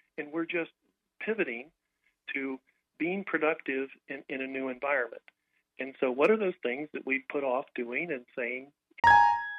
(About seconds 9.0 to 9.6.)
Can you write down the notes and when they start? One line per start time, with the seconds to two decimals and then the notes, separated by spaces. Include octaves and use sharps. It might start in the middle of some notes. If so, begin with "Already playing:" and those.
9.04 A#5
9.07 G#6
9.10 G#5